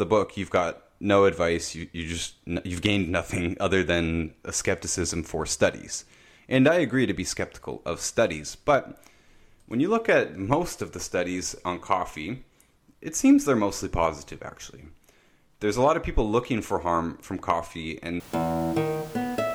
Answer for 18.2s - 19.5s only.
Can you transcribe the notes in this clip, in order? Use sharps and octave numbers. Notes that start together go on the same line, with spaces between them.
E2
D#3
B3
E5